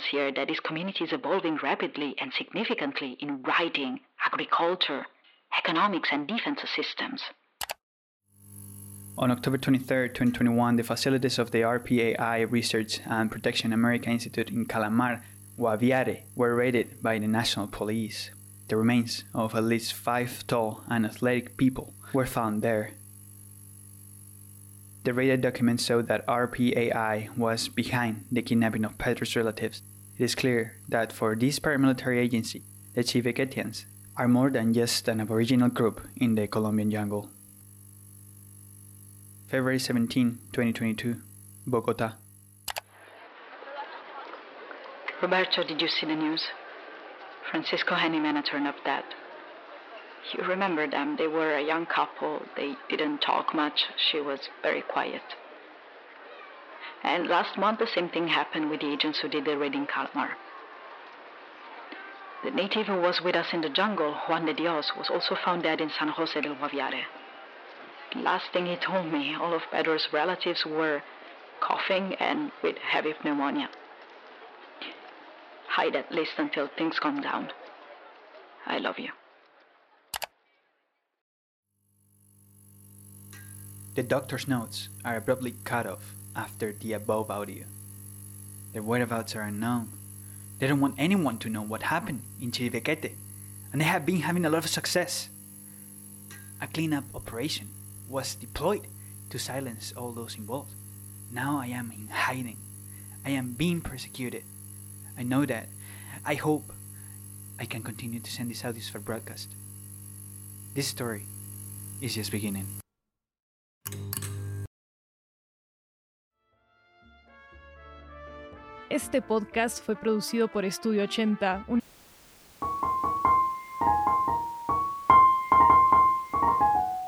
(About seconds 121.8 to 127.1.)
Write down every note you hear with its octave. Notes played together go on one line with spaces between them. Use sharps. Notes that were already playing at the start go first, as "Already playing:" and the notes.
C#6
C6
C#6
C6
A#5
G#5
C6
A#5
C#6
C6
C6
A#5
C6
C6
C#6
A#5
C6
G#5
F#5